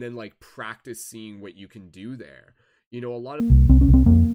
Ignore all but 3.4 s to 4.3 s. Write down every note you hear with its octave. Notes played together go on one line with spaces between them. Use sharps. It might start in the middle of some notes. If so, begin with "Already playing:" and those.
Already playing: A#3
C2
C2 C4
C#4
C2
C4
F2 A#3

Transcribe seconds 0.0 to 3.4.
then like practice seeing what you can do there? You know a lot